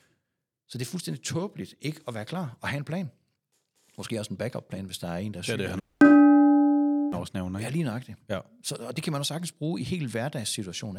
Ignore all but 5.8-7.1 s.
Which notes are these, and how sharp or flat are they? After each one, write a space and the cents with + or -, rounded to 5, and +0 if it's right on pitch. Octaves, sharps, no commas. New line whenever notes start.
D4 -20